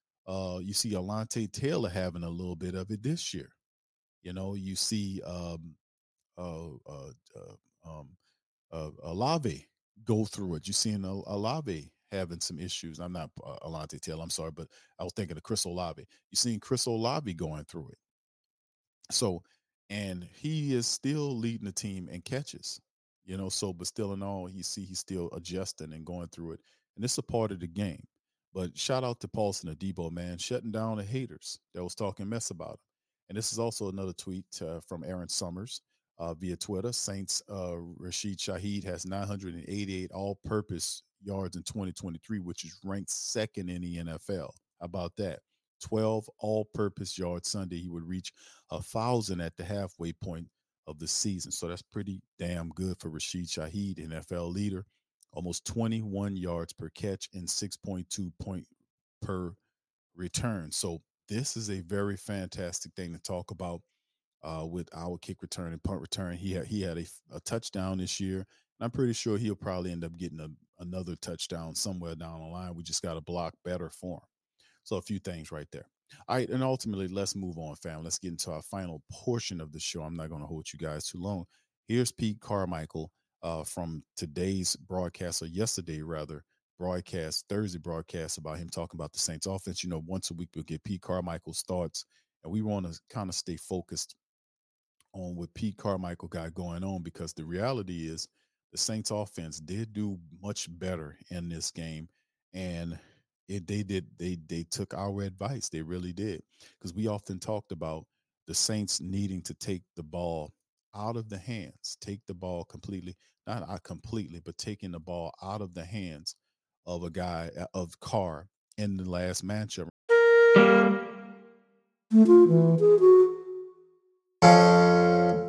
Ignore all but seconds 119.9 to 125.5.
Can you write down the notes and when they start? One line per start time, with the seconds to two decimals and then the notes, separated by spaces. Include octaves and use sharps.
120.09 A#4
120.56 G3 A#3
122.12 A3
122.27 F4
122.48 E3
122.80 G#4
123.00 F#4
124.42 F2 F3 C#4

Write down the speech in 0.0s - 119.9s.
uh, you see Alontae Taylor having a little bit of it this year. You know, you see um, uh, uh, uh, um, uh, Olave go through it. You're seeing Olave having some issues. I'm not uh, Alontae Taylor, I'm sorry, but I was thinking of Chris Olave. You're seeing Chris Olave going through it. So, and he is still leading the team in catches, you know. So, but still in all, you see he's still adjusting and going through it, and it's a part of the game. But shout out to Paulson Adebo, man, shutting down the haters that was talking mess about him. And this is also another tweet uh, from Aaron Summers uh, via Twitter. Saints uh, Rashid Shaheed has 988 all-purpose yards in 2023, which is ranked second in the NFL. How about that? 12 all purpose yards Sunday. He would reach a thousand at the halfway point of the season. So that's pretty damn good for Rashid Shaheed, NFL leader. Almost 21 yards per catch and 6.2 point per return. So this is a very fantastic thing to talk about. uh, with our kick return and punt return. He had he had a, a touchdown this year. And I'm pretty sure he'll probably end up getting a, another touchdown somewhere down the line. We just got to block better for him. So a few things right there. All right, and ultimately, let's move on, fam. Let's get into our final portion of the show. I'm not going to hold you guys too long. Here's Pete Carmichael uh, from today's broadcast, or yesterday rather, broadcast, Thursday broadcast about him talking about the Saints offense. You know, once a week we'll get Pete Carmichael's thoughts, and we want to kind of stay focused on what Pete Carmichael got going on because the reality is the Saints offense did do much better in this game. And it they did they they took our advice. They really did. Because we often talked about the Saints needing to take the ball out of the hands, take the ball completely, not uh, completely, but taking the ball out of the hands of a guy uh, of Carr in the last matchup.